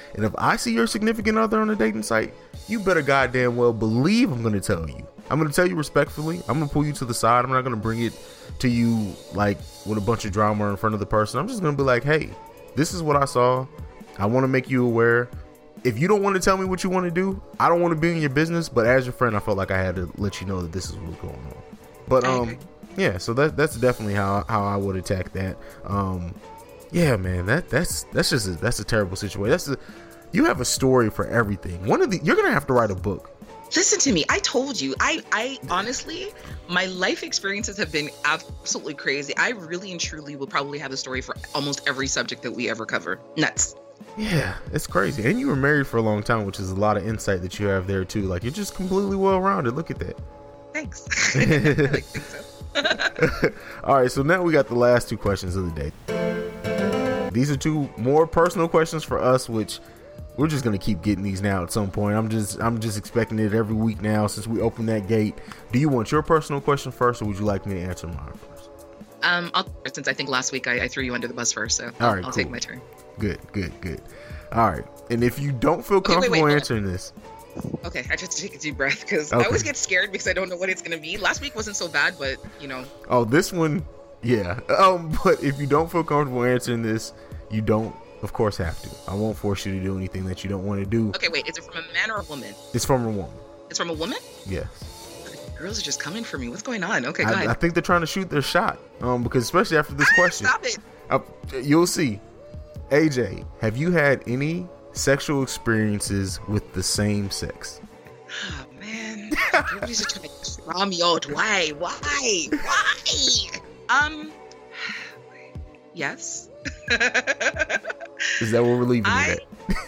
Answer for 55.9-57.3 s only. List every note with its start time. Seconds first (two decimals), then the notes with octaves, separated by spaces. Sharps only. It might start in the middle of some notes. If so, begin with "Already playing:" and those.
56.08 F3 A3
56.64 F3 A3
56.78 G3 B3
56.92 C4
57.06 B3